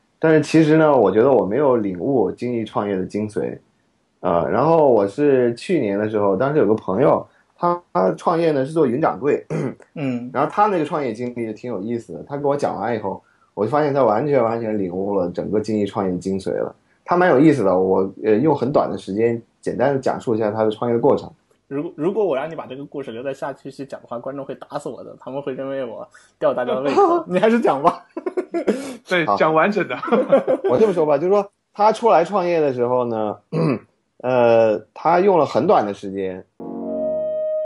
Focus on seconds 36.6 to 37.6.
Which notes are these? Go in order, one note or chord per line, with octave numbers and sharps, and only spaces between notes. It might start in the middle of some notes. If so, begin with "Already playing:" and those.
Already playing: F#2 E3 A#3 C#4
D#5